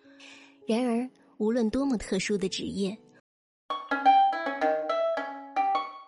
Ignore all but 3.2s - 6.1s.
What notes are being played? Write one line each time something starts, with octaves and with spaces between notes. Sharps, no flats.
C#6
C#4
G5
E4
C#4
D#3
E5
C#4
G4
C#6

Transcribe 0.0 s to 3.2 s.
然而，无论多么特殊的职业，